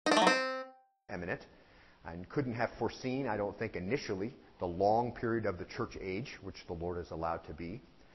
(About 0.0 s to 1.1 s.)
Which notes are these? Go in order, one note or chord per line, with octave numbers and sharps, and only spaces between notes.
D#4
D4
A3
F#3
C4